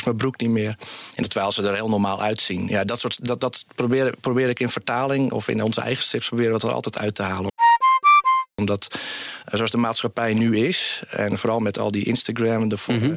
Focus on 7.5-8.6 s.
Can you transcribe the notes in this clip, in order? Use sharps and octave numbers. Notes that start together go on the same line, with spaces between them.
A#5
C6
D6
C6